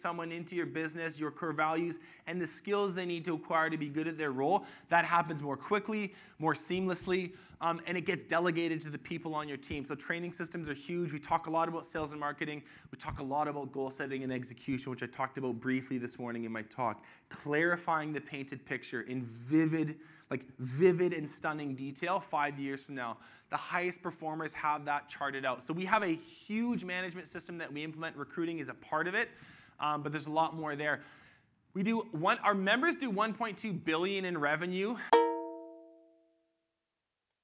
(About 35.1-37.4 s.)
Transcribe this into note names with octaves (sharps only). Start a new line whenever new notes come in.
E4 A#4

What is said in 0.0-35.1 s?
someone into your business, your core values, and the skills they need to acquire to be good at their role, that happens more quickly, more seamlessly, um, and it gets delegated to the people on your team. So training systems are huge. We talk a lot about sales and marketing. We talk a lot about goal setting and execution, which I talked about briefly this morning in my talk. Clarifying the painted picture in vivid like vivid and stunning detail five years from now. The highest performers have that charted out. So we have a huge management system that we implement. Recruiting is a part of it, um, but there's a lot more there. We do one, our members do 1.2 billion in revenue.